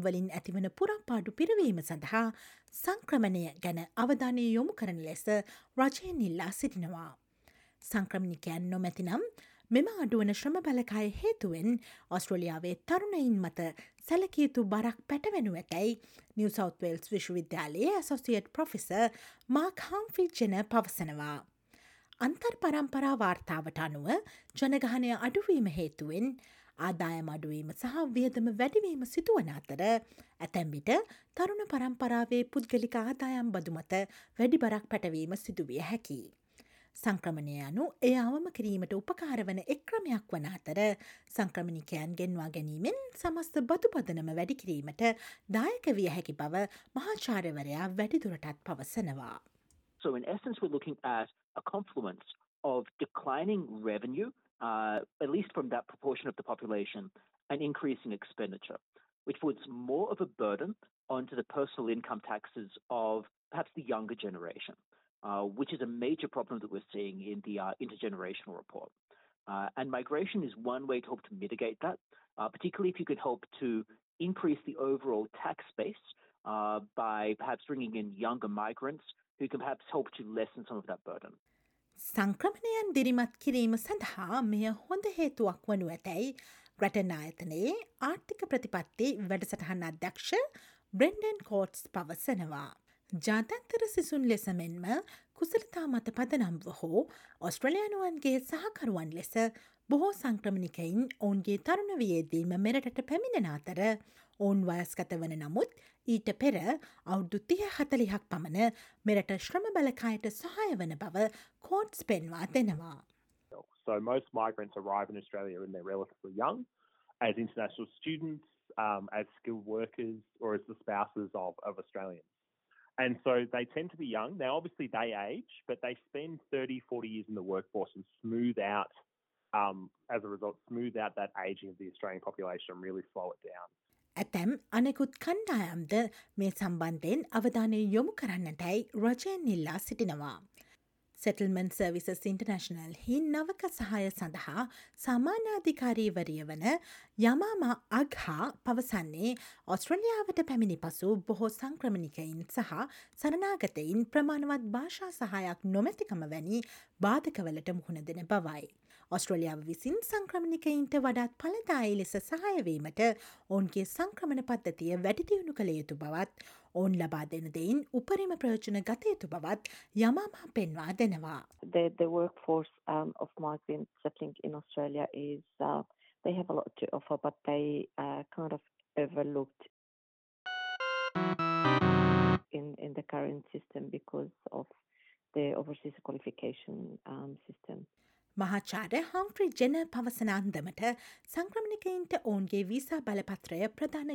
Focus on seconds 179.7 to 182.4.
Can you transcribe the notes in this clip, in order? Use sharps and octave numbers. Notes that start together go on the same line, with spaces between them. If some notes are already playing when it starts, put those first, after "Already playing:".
F#5
C5 F6
E3 F#3
E3 E6
C3 D4 D#4 G4 B5
F#2 C3 D#3 F#3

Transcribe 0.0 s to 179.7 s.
වලින් ඇතිවන පුරම්පාඩු පිරවීම සඳහා සංක්‍රමණය ගැන අවධානය යොමු කරන ලෙස රජයෙන් ඉල්ලා සිටිනවා. සංක්‍රමණිකයන් නොමැතිනම් මෙම අඩුවන ශ්‍රම බලකාය හේතුවෙන් ඔස්ට්‍රලියාවේ තරුණයින් මත සැලකයුතු බරක් පැටවෙනු ඇතැයි නිව සෞත්වල්ස් විශ්වවිද්‍යාලයේ ඇසෝසියට් ප්‍රොෆෙස මාක් හම්ෆි ජන පවසනවා. අන්තර් පරම්පරා වාර්තාවට අනුව ජනගහනය අඩුවීම හේතුවෙන් ආදායම අඩුවීම සහ වියදම වැඩිවීම සිදුවන අතර ඇතැම්බිට තරුණ පරම්පරාවේ පුද්ගලික ආදායම් බදුමත වැඩි බරක් පැටවීම සිදුවිය හැකි. සංක්‍රමණය යනු එය අවම කිරීමට උපකාරවන එක්‍රමයක් වන අතර සංක්‍රමණිකයන් ගෙන්වා ගැනීමෙන් සමස්ත බතු පදනම වැඩි කිරීමට දායක විය හැකි බව මහාචාර්යවරයා වැඩිදුරටත් පවසනවා. So in essence, we're looking at a confluence of declining revenue, uh, at least from that proportion of the population, and increasing expenditure, which puts more of a burden onto the personal income taxes of perhaps the younger generation, uh, which is a major problem that we're seeing in the uh, intergenerational report. Uh, and migration is one way to help to mitigate that, uh, particularly if you could help to increase the overall tax base uh, by perhaps bringing in younger migrants who can perhaps help to lessen some of that burden. සංක්‍රමණයන් දිරිමත් කිරීම සඳහා මෙය හොඳ හේතුවක් වනු ඇතැයි රටනායතනයේ ආර්ථික ප්‍රතිපත්ති වැඩසටහන් අධ්‍යක්ෂ බ්‍රෙන්ඩන් කෝට්ස් පවසනවා. ජාතන්තර සිසුන් ලෙස මෙන්ම කුසලතා මත පදනම්ව හෝ ඔස්ට්‍රලයානුවන්ගේ සහකරුවන් ලෙස බොහෝ සංක්‍රමණිකයින් ඔවුන්ගේ තරුණ වියේදීම මෙරටට පැමිණෙන අතර ඔවුන් වයස්ගත වන නමුත් ඊට පෙර අවුද්දු තිය හතලිහක් පමණ මෙරට ශ්‍රම බලකායට සහය වන බව කෝට්ස් පෙන්වා දෙනවා. So most migrants arrive in Australia when they're relatively young as international students, um, as skilled workers, or as the spouses of, of Australians. And so they tend to be young. Now, obviously, they age, but they spend 30, 40 years in the workforce and smooth out, um, as a result, smooth out that aging of the Australian population and really slow it down. ඇතැම් අනෙකුත් කණ්ඩායම්ද මේ සම්බන්ධයෙන් අවධානය යොමු කරන්නටයි රජයෙන් ඉල්ලා සිටිනවා. Settlement services international හි නවක සහය සඳහා සාමාන්‍යාධිකාරීවරිය වන යමාම අගහා පවසන්නේ ඔස්ට්‍රලියාවට පැමිණි පසු බොහෝ සංක්‍රමණිකයින් සහ සරනාගතයින් ප්‍රමාණවත් භාෂා සහයක් නොමැතිකම වැනි බාධකවලට මුහුණ දෙන බවයි. ඔස්ට්‍රලියාව විසින් සංක්‍රමණිකයින්ට වඩාත් පලදායි ලෙස සහයවීමට ඔවුන්ගේ සංක්‍රමණ පද්ධතිය වැඩිදියුණු කළ යුතු බවත් ඔවුන් ලබා දෙන දෙයින් උපරිම ප්‍රයෝජන ගත යුතු බවත් යමාමා පෙන්වා දෙනවා. The, the workforce um, of migrants settling in Australia is uh, they have a lot to offer, but they uh, kind of overlooked